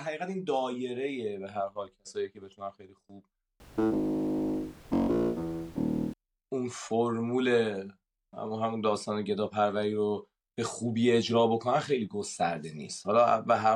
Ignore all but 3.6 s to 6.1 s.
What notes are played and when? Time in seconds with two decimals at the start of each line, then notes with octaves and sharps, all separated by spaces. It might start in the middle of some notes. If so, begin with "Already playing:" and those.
3.78 A2
3.91 G#1
4.91 F#1
5.08 A#1
5.36 E2
5.75 D#1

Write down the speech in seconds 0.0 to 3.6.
حقیقت این دایره به هر حال کسایی که بتونن خیلی خوب